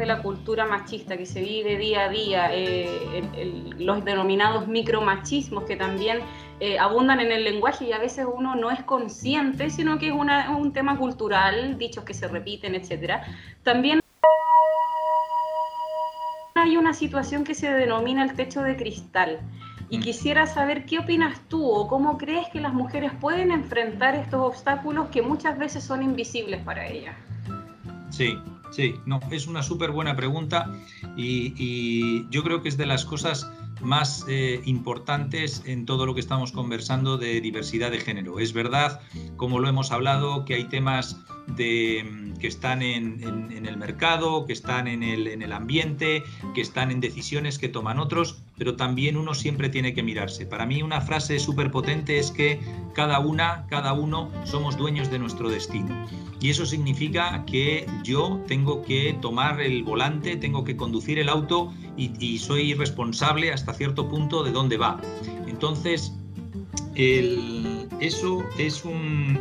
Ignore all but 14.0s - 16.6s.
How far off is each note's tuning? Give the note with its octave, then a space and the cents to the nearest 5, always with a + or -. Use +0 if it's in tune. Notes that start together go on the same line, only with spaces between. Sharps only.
D#5 +15 B5 -40